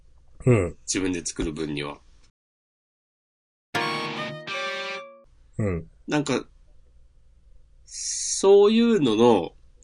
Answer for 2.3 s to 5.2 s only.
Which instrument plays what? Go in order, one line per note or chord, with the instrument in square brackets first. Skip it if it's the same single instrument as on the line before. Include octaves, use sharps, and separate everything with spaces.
[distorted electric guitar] D2 B2 [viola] D#3 C#6 [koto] A#3 F4
[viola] D#5
[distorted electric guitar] G3 [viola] C#5 D6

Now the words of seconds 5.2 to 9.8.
うん。なんか、そういうのの、